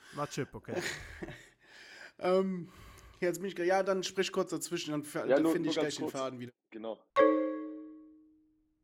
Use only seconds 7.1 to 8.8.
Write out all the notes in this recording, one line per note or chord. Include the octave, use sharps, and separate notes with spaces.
D#4 A4 C5 C#5 C#6